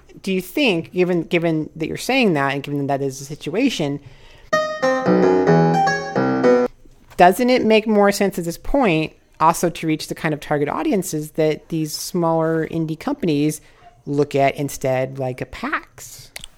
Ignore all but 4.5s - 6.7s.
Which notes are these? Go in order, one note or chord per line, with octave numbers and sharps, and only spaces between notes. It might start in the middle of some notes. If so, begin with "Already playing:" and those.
D#5
C4
B1
F#2
E2
G5
C#5
C2
B2